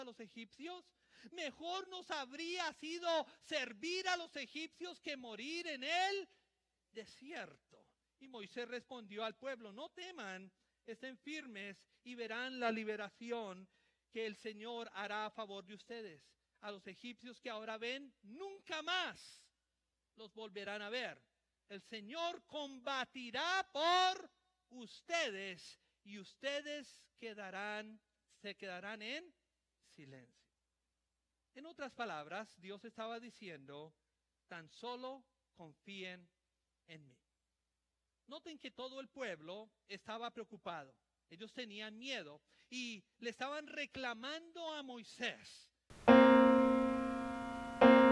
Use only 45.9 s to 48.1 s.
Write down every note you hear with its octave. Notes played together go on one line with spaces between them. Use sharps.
A#3 C4
A#3 C4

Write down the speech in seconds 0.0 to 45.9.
los egipcios? Mejor nos habría sido servir a los egipcios que morir en el desierto. Y Moisés respondió al pueblo, no teman estén firmes y verán la liberación que el Señor hará a favor de ustedes. A los egipcios que ahora ven, nunca más los volverán a ver. el Señor combatirá por ustedes y ustedes quedarán, se quedarán en silencio. En otras palabras, Dios estaba diciendo, tan solo confíen en mí. Noten que todo el pueblo estaba preocupado. Ellos tenían miedo y le estaban reclamando a Moisés.